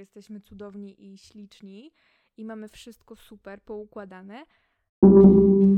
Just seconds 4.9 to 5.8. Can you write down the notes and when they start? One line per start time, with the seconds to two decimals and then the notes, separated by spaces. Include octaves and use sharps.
5.03 G3
5.24 G3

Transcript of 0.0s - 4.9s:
jesteśmy cudowni i śliczni i mamy wszystko super poukładane,